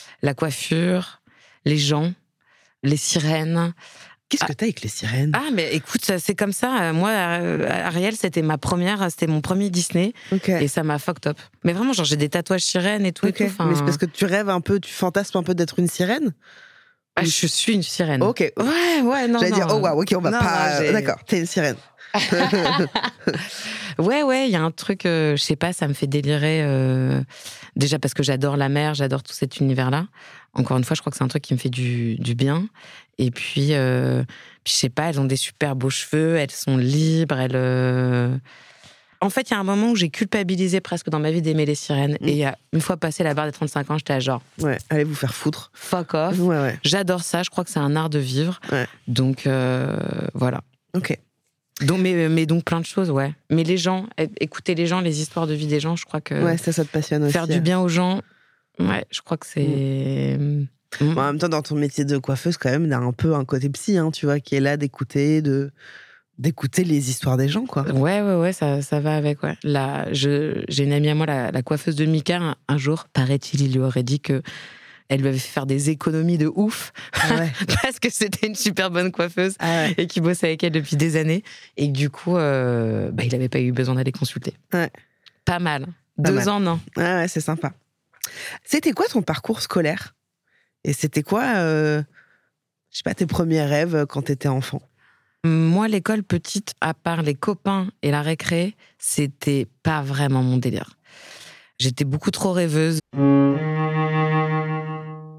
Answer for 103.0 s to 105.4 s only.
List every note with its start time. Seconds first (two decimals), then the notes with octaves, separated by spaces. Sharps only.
103.15 C#3
103.55 D#3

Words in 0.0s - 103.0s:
la coiffure, les gens, les sirènes. Qu'est-ce que t'as avec les sirènes? Ah mais écoute, ça, c'est comme ça. Moi euh, Ariel c'était ma première, c'était mon premier Disney et ça m'a fucked up. Mais vraiment genre j'ai des tatouages sirènes et tout et tout. Mais c'est parce que tu rêves un peu, tu fantasmes un peu d'être une sirène? Ah, je suis une sirène. Ok. Ouais ouais non. J'allais dire, oh waouh, ok, on va Non, pas. D'accord, t'es une sirène. Ouais, ouais, il y a un truc, euh, je sais pas, ça me fait délirer. euh, déjà parce que j'adore la mer, j'adore tout cet univers-là. Encore une fois, je crois que c'est un truc qui me fait du, du bien. Et puis, euh, puis, je sais pas, elles ont des super beaux cheveux, elles sont libres, elles. euh, En fait, il y a un moment où j'ai culpabilisé presque dans ma vie d'aimer les sirènes. Mm. Et une fois passé la barre des 35 ans, j'étais à genre, Ouais, allez vous faire foutre. fuck off. Ouais, ouais. J'adore ça, je crois que c'est un art de vivre. Ouais. Donc, euh, voilà. Ok. Donc, mais, mais donc plein de choses, ouais. Mais les gens, écouter les gens, les histoires de vie des gens, je crois que Ouais, ça, ça te passionne aussi. Euh, faire du bien aux gens, ouais, je crois que c'est. Mm. Bon, en même temps, dans ton métier de coiffeuse, quand même, il y a un peu un côté psy, hein, tu vois, qui est là d'écouter, de d'écouter les histoires des gens, quoi. Ouais, ouais, ouais, ça, ça va avec, ouais. Là, j'ai une amie à moi, la, la coiffeuse de Mika, un, un jour, paraît-il, il lui aurait dit que elle lui avait fait faire des économies de ouf Ah ouais. parce que c'était une super bonne coiffeuse Ah ouais. et qui bossait avec elle depuis des années et que du coup, euh, bah, il n'avait pas eu besoin d'aller consulter. Ouais. Pas mal. Pas Deux mal. ans, non. Ah ouais, c'est sympa. C'était quoi ton parcours scolaire? Et c'était quoi, euh, je sais pas, tes premiers rêves quand t'étais enfant? Moi, l'école petite, à part les copains et la récré, c'était pas vraiment mon délire. J'étais beaucoup trop rêveuse.